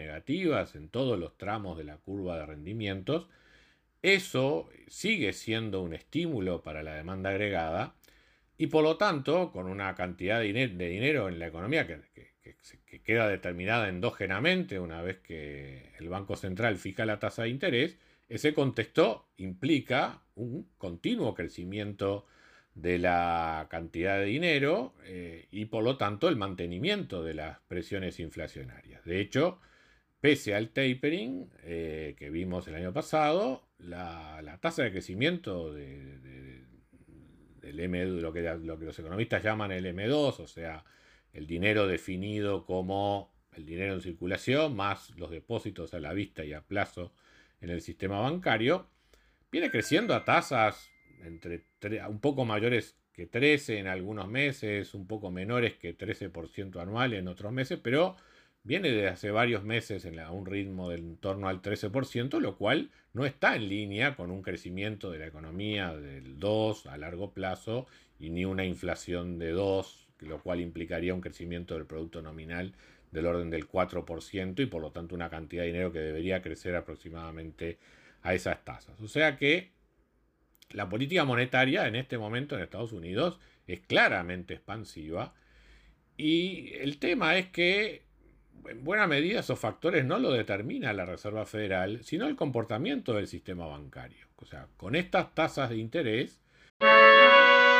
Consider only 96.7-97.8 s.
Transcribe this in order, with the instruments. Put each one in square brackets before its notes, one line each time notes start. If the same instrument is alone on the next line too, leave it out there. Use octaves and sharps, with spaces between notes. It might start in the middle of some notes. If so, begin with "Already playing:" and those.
[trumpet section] A3 A4 [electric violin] C#5
[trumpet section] B3 B4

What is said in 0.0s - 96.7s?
negativas en todos los tramos de la curva de rendimientos. Eso sigue siendo un estímulo para la demanda agregada y por lo tanto, con una cantidad de, dinero en la economía que que, queda determinada endógenamente una vez que el Banco Central fija la tasa de interés, ese contexto implica un continuo crecimiento de la cantidad de dinero eh, y por lo tanto el mantenimiento de las presiones inflacionarias. De hecho, pese al tapering eh, que vimos el año pasado, la, tasa de crecimiento del M, lo que, lo que los economistas llaman el M2, o sea, el dinero definido como el dinero en circulación, más los depósitos a la vista y a plazo en el sistema bancario, viene creciendo a tasas entre un poco mayores que 13 en algunos meses, un poco menores que 13% anual en otros meses, pero viene de hace varios meses a un ritmo de en torno al 13%, lo cual no está en línea con un crecimiento de la economía del 2 a largo plazo y ni una inflación de 2 lo cual implicaría un crecimiento del producto nominal del orden del 4% y por lo tanto una cantidad de dinero que debería crecer aproximadamente a esas tasas. O sea que la política monetaria en este momento en Estados Unidos es claramente expansiva y el tema es que en buena medida esos factores no lo determina la Reserva Federal, sino el comportamiento del sistema bancario. O sea, con estas tasas de interés,